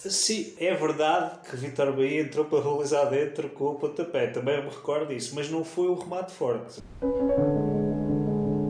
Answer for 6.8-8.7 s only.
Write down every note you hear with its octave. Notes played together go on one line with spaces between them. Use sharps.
C#4 B4
C#4
C#5
D3
G#3
G#3
G#3
D3
G#3
D3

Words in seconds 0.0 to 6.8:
Sim, é verdade que Vitor Bahia entrou pela baliza dentro com o pontapé. Também me recordo disso. Mas não foi o remate forte.